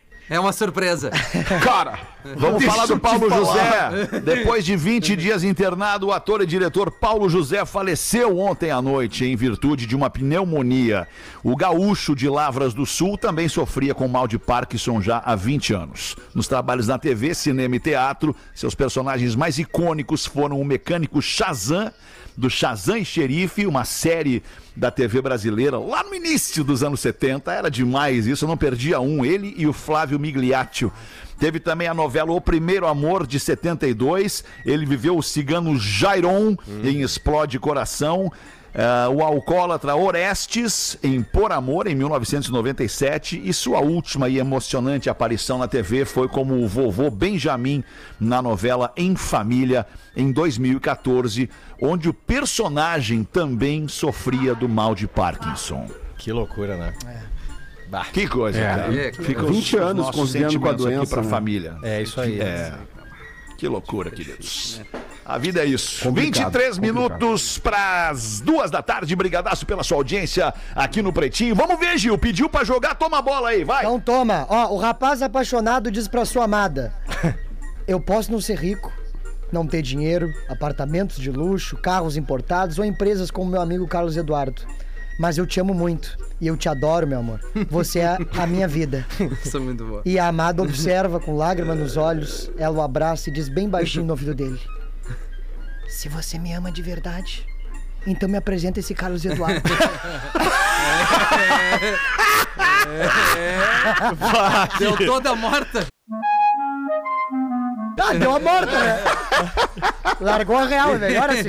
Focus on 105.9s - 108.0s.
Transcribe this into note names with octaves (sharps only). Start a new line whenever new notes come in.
A3
G#5
C#4
D#5
C6
C4
B3
A3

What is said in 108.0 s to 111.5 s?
Ah, deu a morta, né? Largou a real, é melhor assim.